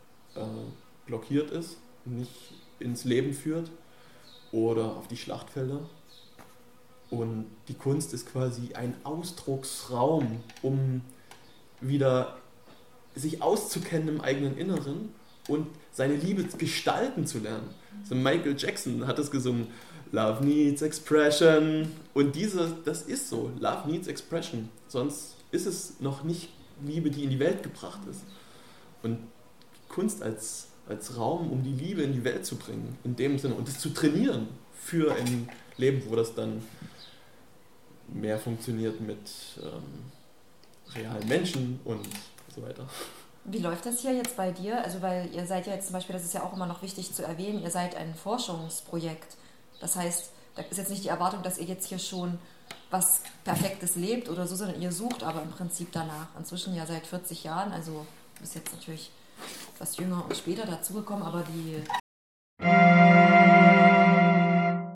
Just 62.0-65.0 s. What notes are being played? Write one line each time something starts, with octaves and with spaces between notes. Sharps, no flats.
F3 G3 F5